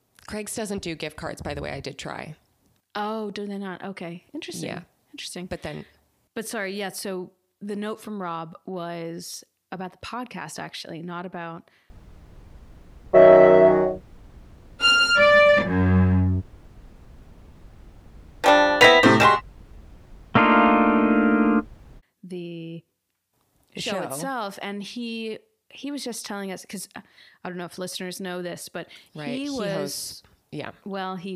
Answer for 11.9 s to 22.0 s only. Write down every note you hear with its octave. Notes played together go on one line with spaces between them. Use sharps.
F#2 D#3 F#3 E5
F6
D5
F#2
F3 G3 D4
B3 C4 E4 A#6 B6 F7
A2 C3 C5
G3 G#3 F#4 C6 E7
A3 A#3 D4 D#4 F4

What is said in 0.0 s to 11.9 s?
Craig's doesn't do gift cards, by the way. I did try, Oh, do they not? Okay, interesting. Yeah. interesting. but then But sorry, yeah. So the note from Rob was about the podcast, actually, not about